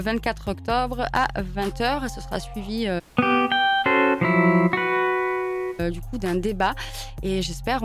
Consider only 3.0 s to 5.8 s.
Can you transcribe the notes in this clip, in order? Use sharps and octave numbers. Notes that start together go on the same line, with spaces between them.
B3 G4
G5
C#4 F#4 A4 C5
F3 F#3 E4
F#4 B4